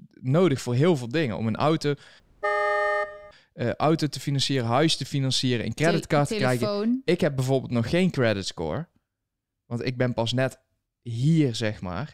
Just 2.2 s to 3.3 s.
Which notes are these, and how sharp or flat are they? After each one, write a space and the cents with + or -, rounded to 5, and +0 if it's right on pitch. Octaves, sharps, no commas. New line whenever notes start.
G#4 +0 D#5 -40